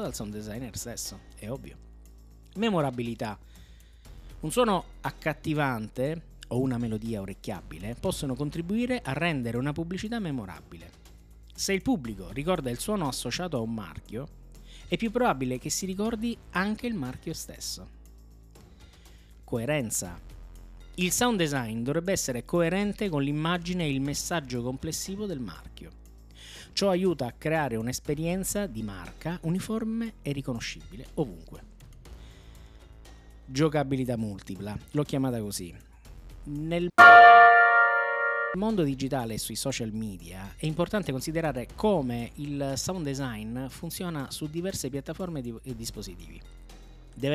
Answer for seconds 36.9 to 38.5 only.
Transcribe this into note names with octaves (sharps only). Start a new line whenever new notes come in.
A#4 C#5 D5 F5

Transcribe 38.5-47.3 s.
mondo digitale e sui social media è importante considerare come il sound design funziona su diverse piattaforme e dispositivi. Deve